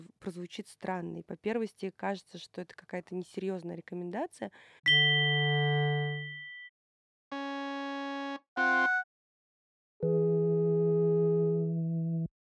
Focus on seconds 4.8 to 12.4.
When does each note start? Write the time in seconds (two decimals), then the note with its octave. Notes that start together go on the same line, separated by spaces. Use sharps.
4.86 D3 B6 G7
7.32 C#4
8.57 C4 F4 F#5
10.03 E3 G#4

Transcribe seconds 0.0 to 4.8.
прозвучит странный. По первости, кажется, что это какая-то несерьезная рекомендация,